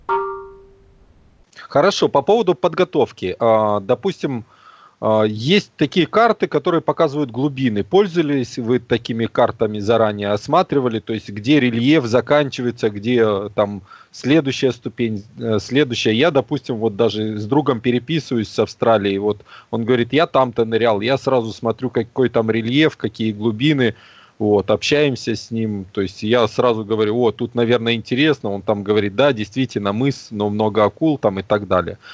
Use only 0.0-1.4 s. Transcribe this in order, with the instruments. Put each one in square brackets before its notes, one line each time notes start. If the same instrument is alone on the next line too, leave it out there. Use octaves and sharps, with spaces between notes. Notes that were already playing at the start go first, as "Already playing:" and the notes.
[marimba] G4 A#5 C#6 D6 F6